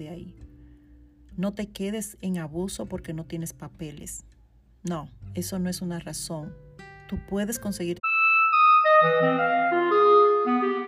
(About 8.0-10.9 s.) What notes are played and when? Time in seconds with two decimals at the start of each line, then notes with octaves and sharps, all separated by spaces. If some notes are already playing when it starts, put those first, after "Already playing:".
8.04 E6
8.53 D#6
8.85 D#5
9.03 E3
9.22 C4
9.39 F5
9.72 F4
9.91 G#4
10.46 B3
10.62 G4